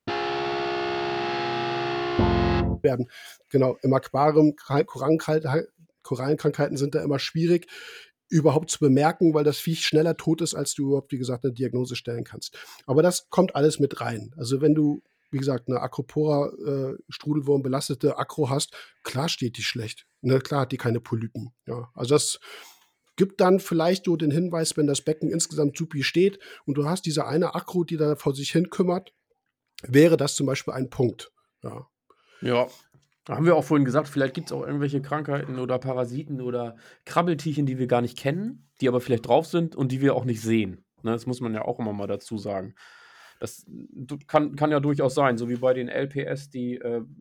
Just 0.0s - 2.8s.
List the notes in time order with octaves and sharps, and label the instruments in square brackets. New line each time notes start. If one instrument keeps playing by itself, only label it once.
[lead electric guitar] F4 G#4
[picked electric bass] C2 F2 A2